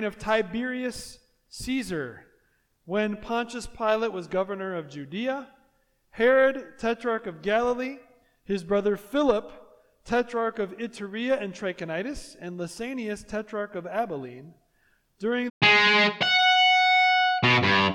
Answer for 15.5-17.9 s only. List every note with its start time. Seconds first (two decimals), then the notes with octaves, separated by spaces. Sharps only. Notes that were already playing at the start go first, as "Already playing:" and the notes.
15.63 G#3
16.23 F#5
17.43 B2
17.63 G2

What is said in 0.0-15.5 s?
of Tiberius Caesar, when Pontius Pilate was governor of Judea, Herod, tetrarch of Galilee, his brother Philip, tetrarch of Iturea and Trachonitis, and Lysanias, tetrarch of Abilene, during